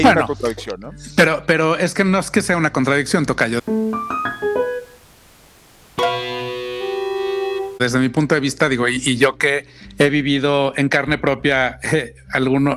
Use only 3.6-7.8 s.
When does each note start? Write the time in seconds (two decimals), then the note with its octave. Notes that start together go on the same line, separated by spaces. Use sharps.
3.67 A3
3.93 D6
4.10 D#6
4.25 G#6
4.42 G#4
4.56 B4
5.99 F#4 B4 F5 B5 C#6
6.80 G4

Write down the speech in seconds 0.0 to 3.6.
una contradicción, ¿no? Pero, pero es que no es que sea una contradicción, Tocayo.